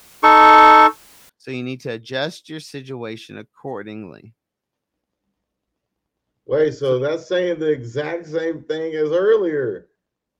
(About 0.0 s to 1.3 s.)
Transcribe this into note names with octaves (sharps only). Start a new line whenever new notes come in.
D#4 A4 C#6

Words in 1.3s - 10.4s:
So you need to adjust your situation accordingly. Wait, so that's saying the exact same thing as earlier.